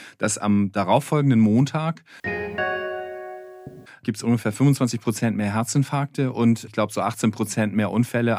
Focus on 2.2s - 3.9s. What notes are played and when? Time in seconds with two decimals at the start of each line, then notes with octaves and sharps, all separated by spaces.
2.24 F2 G#3 G#4 A#6 D#7
2.58 F#4 C#5 D#5 F#5 G#6 F7